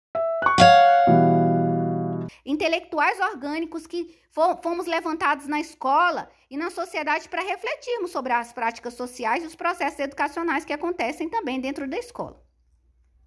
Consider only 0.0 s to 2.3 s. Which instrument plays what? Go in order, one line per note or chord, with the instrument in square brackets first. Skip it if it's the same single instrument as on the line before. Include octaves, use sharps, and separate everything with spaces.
[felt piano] E5
C#6 F#6
[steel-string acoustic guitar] C#5 F5 F#5
[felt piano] B2 E3 G3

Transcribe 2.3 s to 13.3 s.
intelectuais orgânicos que fomos levantados na escola e na sociedade para refletirmos sobre as práticas sociais e os processos educacionais que acontecem também dentro da escola.